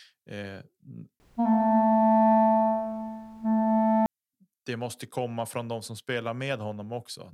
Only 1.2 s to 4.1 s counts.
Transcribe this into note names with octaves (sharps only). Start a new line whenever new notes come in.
A#3
A3
A3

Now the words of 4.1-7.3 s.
det måste komma från de som spelar med honom också.